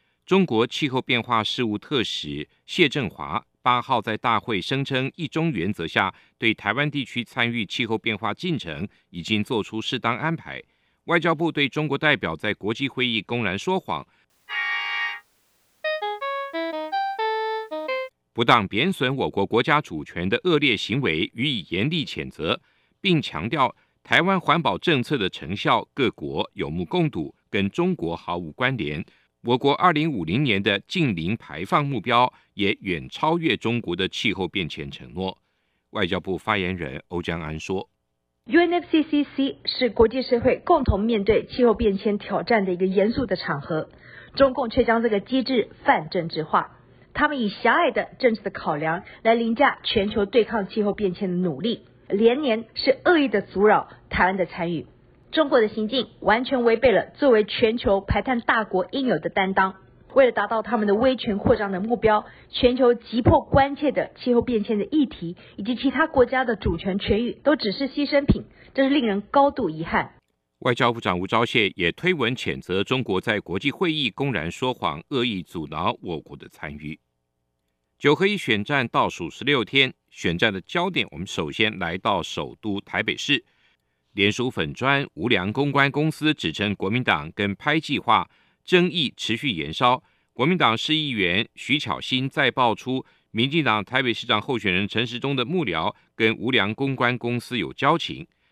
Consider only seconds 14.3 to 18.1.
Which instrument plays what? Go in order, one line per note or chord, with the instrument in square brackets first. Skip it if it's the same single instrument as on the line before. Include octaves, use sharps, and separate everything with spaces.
[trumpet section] A#3 G4 G#4 A#4 A#5 C#6
[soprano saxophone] D#5
G#4
C#5
E4
D#4
G5
A4
D#4
C5